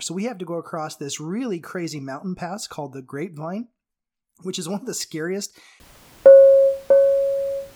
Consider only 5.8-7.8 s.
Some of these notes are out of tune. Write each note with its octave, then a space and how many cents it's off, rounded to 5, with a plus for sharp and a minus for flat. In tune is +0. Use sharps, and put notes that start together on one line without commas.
C#5 -30
C#5 -10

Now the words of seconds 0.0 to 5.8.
So we have to go across this really crazy mountain pass called the Grapevine, which is one of the scariest